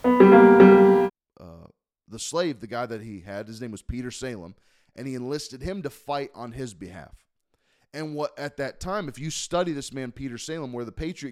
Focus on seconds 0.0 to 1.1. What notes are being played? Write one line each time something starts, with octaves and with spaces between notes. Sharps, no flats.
B3
G3
A#3
G3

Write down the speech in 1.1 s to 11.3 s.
uh, the slave, the guy that he had. His name was Peter Salem, and he enlisted him to fight on his behalf. And what at that time, if you study this man Peter Salem, where the Patriot